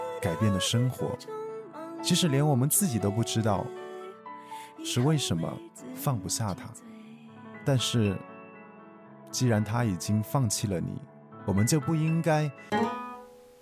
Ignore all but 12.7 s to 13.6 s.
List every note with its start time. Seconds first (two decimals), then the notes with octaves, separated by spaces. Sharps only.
12.72 G#3
12.77 A#3
12.83 B3